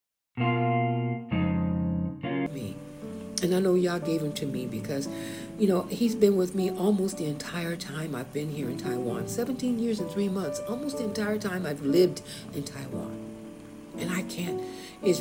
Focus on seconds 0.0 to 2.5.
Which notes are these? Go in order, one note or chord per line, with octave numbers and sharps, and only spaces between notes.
B2 A#3 F4
F2 C#3 G#3 D#4
C#3 F#3 A#3 C#4 F4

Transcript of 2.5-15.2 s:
me. And I know y'all gave him to me because, you know, he's been with me almost the entire time I've been here in Taiwan. 17 years and three months. Almost the entire time I've lived in Taiwan. And I can't, it's